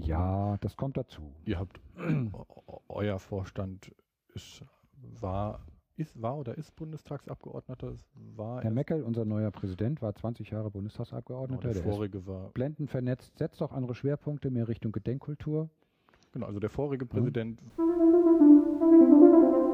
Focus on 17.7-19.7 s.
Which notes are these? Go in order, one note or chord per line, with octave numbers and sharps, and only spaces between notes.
E4
F4
E4
F4
E4
D4
E4
E4
C4
D4
F4
E4
C4
C4